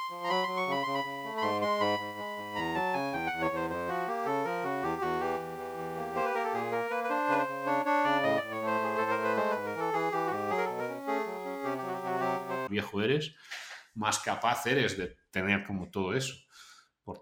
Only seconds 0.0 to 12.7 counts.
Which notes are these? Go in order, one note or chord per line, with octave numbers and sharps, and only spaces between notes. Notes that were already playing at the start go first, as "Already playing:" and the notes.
Already playing: C6
F3
A#5
F#3 B5
F#3 C6
C#6
C#3 B5
C#3 C6
B5
C#3
A3
B5
G#2 C6
G#3 C6
G#2 B5
G#2
G#3
G#2
E2 A#5
F#3 A5
C#3 G#5
E2 G5
E2 F#5
C#5
E2 C5
F2 C5
F3 F#4
A#3 G4
C#3 A4
F3 A#4
C#3 F#4
E2 G4
E2 F#4
E3 G4
E2
E3
E2
A#3
A#3 C5
B4
A#3 A#4
A4
A#2 G#4
A#3 A#4
A#3 B4
B4
D4 C5
C#3 B4
C5
C#3
D4 C#5
D4 C#5
C#3 D5
A2 D#5
D5
A2
C#5
A3
C5
A2 G#4
A2 A4
A#4
A3
B4
G#3 C5
G#2 B4
A#4
E3 A4
E3 G#4
E3 G4
F#4
G#2 G4
F#3 G#4
A#4
B2 A4
A#4
C#4
A3 G#4
F#3
C#4
C3 G4
F#3 G4
F#4
G4
C3 F#4
F#3 G4
C3
C5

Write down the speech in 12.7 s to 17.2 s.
viejo eres, más capaz eres de tener como todo eso. Por